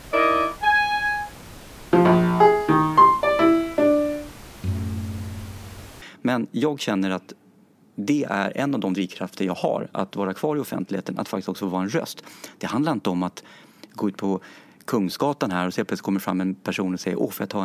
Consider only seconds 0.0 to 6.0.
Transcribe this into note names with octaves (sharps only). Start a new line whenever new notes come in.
D#4 E4 A#4 D5 D#5
G#5
F3
A#1
G#4
D#3
C6
D5
E4
D4
F#2 A2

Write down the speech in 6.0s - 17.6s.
Men jag känner att det är en av de drivkrafter jag har, att vara kvar i offentligheten, att faktiskt också vara en röst. Det handlar inte om att gå ut på Kungsgatan här och så plötsligt kommer fram en person och säger Åh, får jag ta